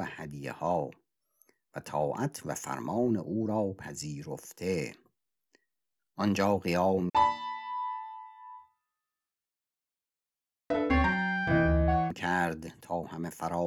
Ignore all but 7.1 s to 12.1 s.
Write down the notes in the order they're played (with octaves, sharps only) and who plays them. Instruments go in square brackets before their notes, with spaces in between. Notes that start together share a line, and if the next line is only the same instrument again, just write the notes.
[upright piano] A5 B5
[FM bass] D4 [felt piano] A4 E5 [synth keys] B4
[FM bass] D2 [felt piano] C4 [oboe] C#5 [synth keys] A6 C7
[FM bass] F#3 [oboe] G5 [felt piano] A#5
[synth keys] A#1 F2 D#5 [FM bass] C3 [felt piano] E3
[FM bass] D2
[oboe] C#5 [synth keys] F#5